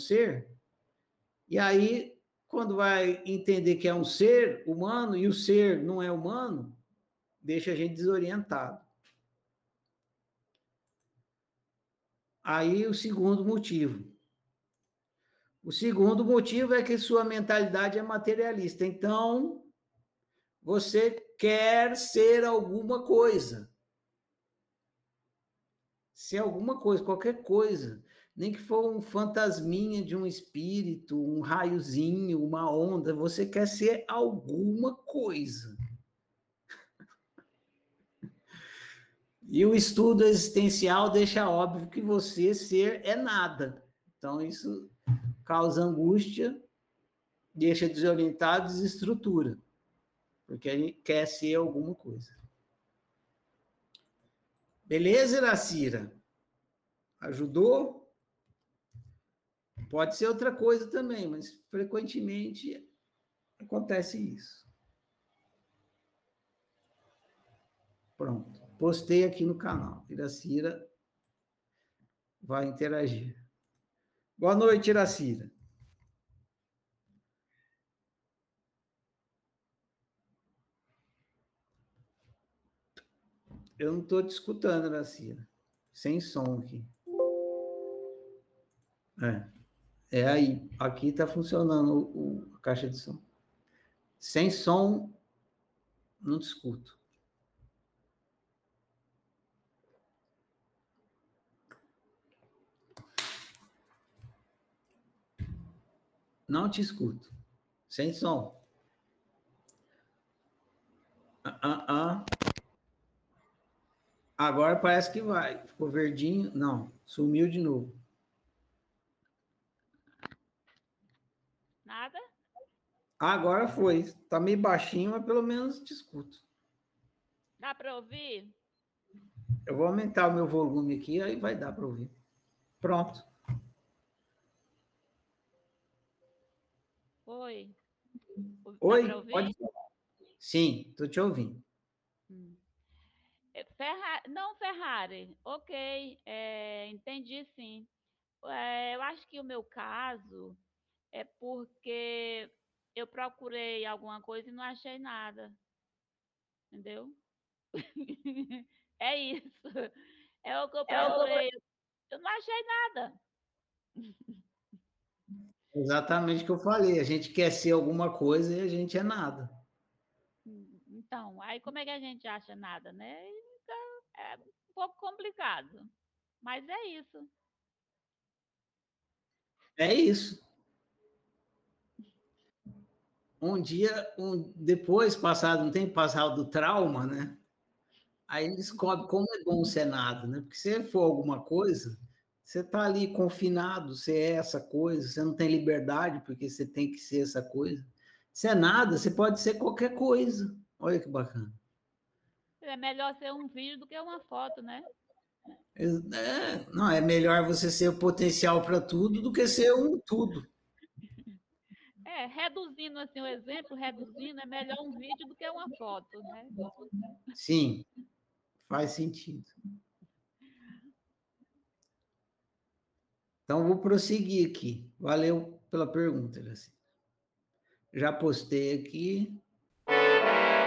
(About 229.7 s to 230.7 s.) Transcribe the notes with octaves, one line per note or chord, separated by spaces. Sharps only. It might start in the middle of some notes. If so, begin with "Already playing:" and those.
F#2 D3 B3 C#4 A4
E3 G3 G#3 A#3 C#4 E4